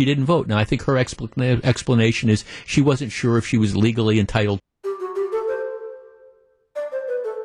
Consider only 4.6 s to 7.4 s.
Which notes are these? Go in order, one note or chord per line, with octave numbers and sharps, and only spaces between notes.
G4
F#4
G4
A4
C5
D5
C5
B4
A4